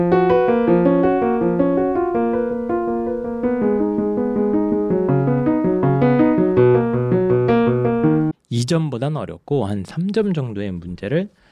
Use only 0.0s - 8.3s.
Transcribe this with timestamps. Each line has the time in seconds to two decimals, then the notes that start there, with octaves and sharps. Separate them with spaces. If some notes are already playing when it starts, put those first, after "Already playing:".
Already playing: F3
0.12 F#4
0.30 B4
0.48 A#3
0.68 F3
0.85 C#4
1.03 F#4
1.22 A#3
1.41 F3
1.59 C#4
1.77 F#4
1.95 F4
2.15 A#3
2.33 B4
2.51 A#3
2.69 F4
2.87 A#3
3.06 B4
3.24 A#3
3.43 B3
3.62 G#3
3.80 D#4
3.98 G#3
4.17 B3
4.36 G#3
4.53 D#4
4.72 G#3
4.90 F#3
5.08 C#3
5.27 B3
5.46 D#4
5.64 F#3
5.83 C#3
6.02 B3
6.19 D#4
6.38 F#3
6.57 B2
6.75 A#3
6.93 B2
7.12 F#3
7.30 B2
7.48 A#3
7.67 B2
7.85 A#3
8.03 D#3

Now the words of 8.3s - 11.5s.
2점보다는 어렵고 한 3점 정도의 문제를